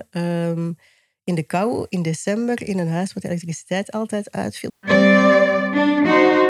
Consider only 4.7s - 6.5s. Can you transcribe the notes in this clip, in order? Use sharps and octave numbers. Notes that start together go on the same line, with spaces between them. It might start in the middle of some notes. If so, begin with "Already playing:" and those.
G3 C4 D5
D4
D#4 F#4 C5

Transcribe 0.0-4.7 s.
ehm, in de kou, in december, in een huis waar de elektriciteit altijd uitviel.